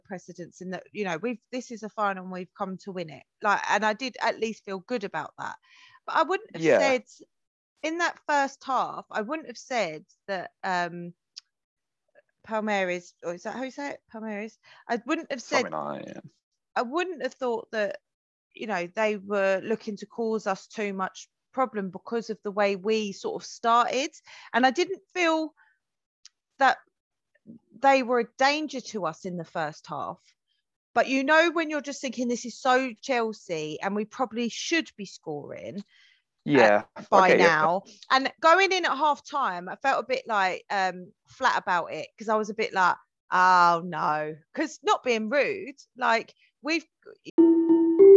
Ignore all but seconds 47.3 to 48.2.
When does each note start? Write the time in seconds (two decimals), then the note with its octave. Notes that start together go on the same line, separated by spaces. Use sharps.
47.38 E4
47.69 E4
47.99 G4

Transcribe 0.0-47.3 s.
precedence in that, you know, we've this is a final and we've come to win it. Like, and I did at least feel good about that. But I wouldn't have Yeah. said in that first half, I wouldn't have said that um Palmeiras, or is that how you say it? Palmeiras. I wouldn't have said Something like that. I wouldn't have thought that, you know, they were looking to cause us too much problem because of the way we sort of started. And I didn't feel that they were a danger to us in the first half. But you know, when you're just thinking this is so Chelsea and we probably should be scoring Yeah. I by you. now. And going in at half time, I felt a bit like um flat about it because I was a bit like, oh no, because not being rude, like we've